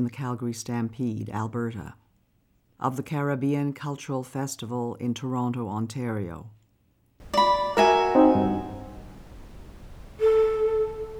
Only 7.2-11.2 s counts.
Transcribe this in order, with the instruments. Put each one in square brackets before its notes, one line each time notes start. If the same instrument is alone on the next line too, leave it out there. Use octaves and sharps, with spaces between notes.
[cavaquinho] D5 B5
[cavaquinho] F#4 E5 G#5 [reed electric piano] A#4
[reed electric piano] C4 D#4
G2
[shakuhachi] A4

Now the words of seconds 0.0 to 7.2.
the Calgary Stampede, Alberta, of the Caribbean Cultural Festival in Toronto, Ontario